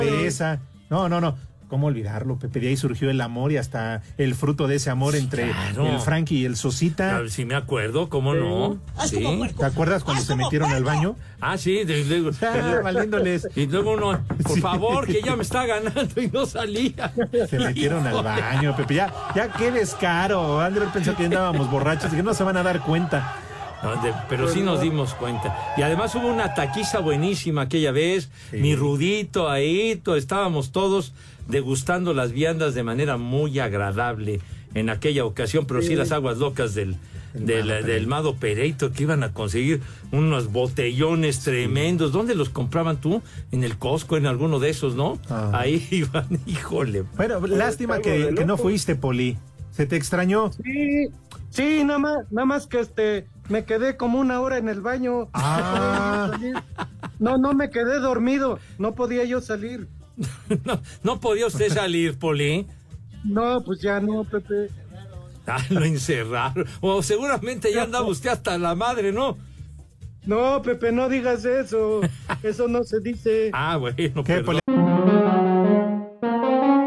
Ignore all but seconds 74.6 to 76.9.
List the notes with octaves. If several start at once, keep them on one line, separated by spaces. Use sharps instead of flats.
C4
F3
F3
F#3
G#3
F#3
F#3
G#3
A#3
C4
C#4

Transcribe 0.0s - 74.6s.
cerveza. No, no, no. ¿Cómo olvidarlo, Pepe? De ahí surgió el amor y hasta el fruto de ese amor entre claro. el Frankie y el Sosita. Ah, Sí me acuerdo, ¿cómo no? Sí. ¿Te acuerdas cuando se metieron al baño? Ah, sí, de- de- Ah, valiéndoles. y luego uno, por Sí. favor, que ya me está ganando y no salía. Se metieron al baño, Pepe. Ya, ya qué descaro. Andrés pensó que andábamos borrachos y que no se van a dar cuenta. De- pero sí nos dimos cuenta. Y además hubo una taquiza buenísima aquella vez. Sí. Mi Rudito ahí, to- estábamos todos degustando las viandas de manera muy agradable en aquella ocasión, pero sí, las aguas locas del, del, Mado del Mado Pereito que iban a conseguir unos botellones tremendos. ¿Dónde los compraban tú? En el Costco, en alguno de esos, ¿no? Ah. Ahí iban, híjole. Bueno, lástima algo que, que no fuiste, Poli. ¿Se te extrañó? Sí, sí, nada más, nada más que este, me quedé como una hora en el baño. Ah. No, no me quedé dormido, no podía yo salir. No, no podía usted salir, Poli. No, pues ya no, Pepe. Ah, lo encerraron. O seguramente ya andaba usted hasta la madre, ¿no? No, Pepe, no digas eso. Eso no se dice. Ah, bueno. ¿Qué. Poli?